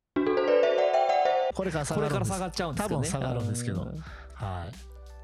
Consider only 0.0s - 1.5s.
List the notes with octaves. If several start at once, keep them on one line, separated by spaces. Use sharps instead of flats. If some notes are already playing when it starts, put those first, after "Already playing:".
D4 F#4
F#4 A4
A4 C5
B4 D5
C5 E5
D5 F#5
E5 G5
D5 F#5
C5 E5